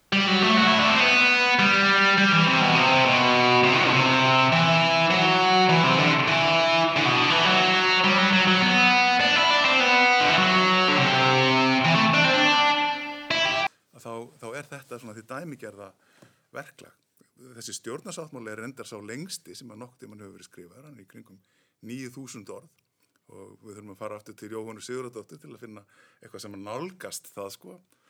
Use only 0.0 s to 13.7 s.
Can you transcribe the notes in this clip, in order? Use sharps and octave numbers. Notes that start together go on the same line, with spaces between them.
G3
F#3
A3
F#4
E4
D4
C4
B3
G3
G3
E3
C3
B2
C3
B2
C3
F#3
B2
C3
E3
F#3
E3
C3
D3
E3
D3
B2
D3
E3
F#3
G3
F#3
F#3
F#3
B3
D4
E4
D4
C4
B3
D3
E3
F#3
D3
C3
E3
A3
D4
C4
D4
E4
G4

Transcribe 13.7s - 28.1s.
að þá, þá er þetta svona því dæmigerða verklag. Þessi stjórnarsáttmáli er endar sá lengsti sem að nokk tíman hefur verið skrifað, hann er í kringum 9000 orð og við þurfum að fara aftur til Jóhannu Sigurðardóttir til að finna eitthvað sem að nálgast það sko,